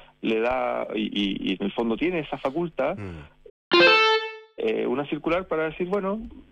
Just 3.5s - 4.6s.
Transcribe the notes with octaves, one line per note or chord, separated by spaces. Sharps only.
F4
C5
A4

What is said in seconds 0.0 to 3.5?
le da, y, y, en el fondo tiene esa facultad, mm.